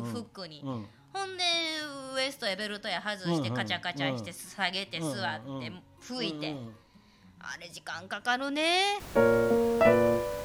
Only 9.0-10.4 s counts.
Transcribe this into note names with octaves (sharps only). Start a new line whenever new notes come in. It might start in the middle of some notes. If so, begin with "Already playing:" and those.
A#2 A#4 C#5
A#3
E5
A#2 B4 D5